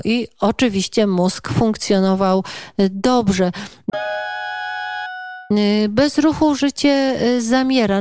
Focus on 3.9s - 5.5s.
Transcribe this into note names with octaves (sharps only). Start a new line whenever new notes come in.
D#5 F#5 G#5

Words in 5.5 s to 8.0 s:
Bez ruchu życie zamiera.